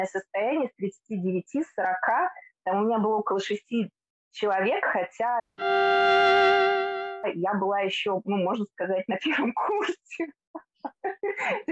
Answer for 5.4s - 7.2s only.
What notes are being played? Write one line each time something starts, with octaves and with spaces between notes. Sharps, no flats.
G4 F5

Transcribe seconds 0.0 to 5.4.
состояние с 39, 40. Там у меня было около 6 человек, хотя